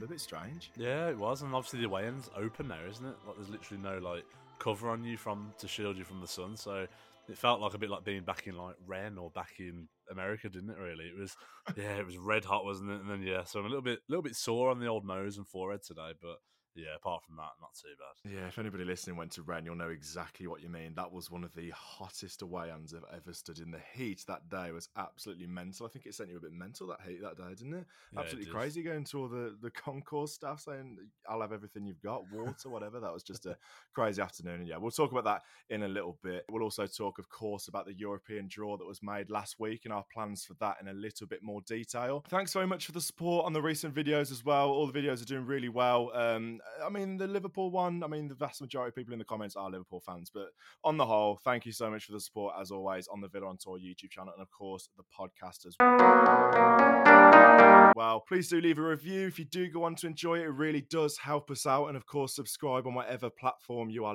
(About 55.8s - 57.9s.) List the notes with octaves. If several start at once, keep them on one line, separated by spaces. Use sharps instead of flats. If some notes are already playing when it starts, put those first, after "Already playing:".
Already playing: B3
F#3 A#3
B2
F#3 A#3
A#2 C#4
G3 A#3 D4
A#2 D#4
G3 A#3